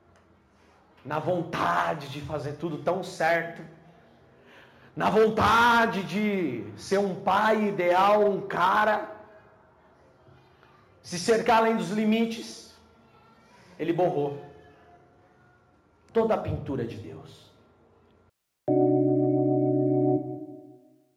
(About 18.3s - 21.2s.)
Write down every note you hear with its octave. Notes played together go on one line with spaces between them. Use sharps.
C3 D4 D#4 F#4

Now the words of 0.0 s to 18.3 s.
na vontade de fazer tudo tão certo, na vontade de ser um pai ideal, um cara, se cercar além dos limites, ele borrou toda a pintura de Deus.